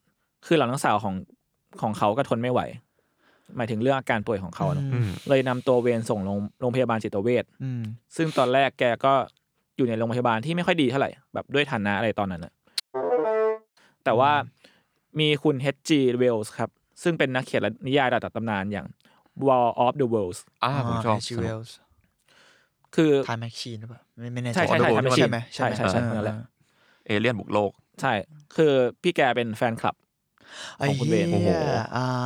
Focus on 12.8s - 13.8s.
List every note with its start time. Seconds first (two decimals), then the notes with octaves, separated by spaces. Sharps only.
12.94 C3
13.02 F2
13.09 B3
13.16 D#3
13.24 A3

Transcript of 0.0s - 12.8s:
คือหลังน้องสาวของของเขาก็ทนไม่ไหวหมายถึงเรื่องอาการป่วยของเขาเนอะอืมเลยนำตัวเวนส่งโรงโรงพยาบาลจิตเวชอืมซึ่งตอนแรกแกก็อยู่ในโรงพยาบาลที่ไม่ค่อยดีเท่าไหร่แบบด้วยฐานะอะไรตอนนั้นนะ